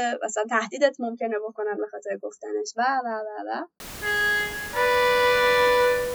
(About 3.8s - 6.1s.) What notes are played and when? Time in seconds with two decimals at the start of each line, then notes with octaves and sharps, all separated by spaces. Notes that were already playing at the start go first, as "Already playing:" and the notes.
4.03 G#4
4.75 B4 D5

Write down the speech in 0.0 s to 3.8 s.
مثلا تهدیدت ممکنه بکنن به خاطر گفتنش. و و و و.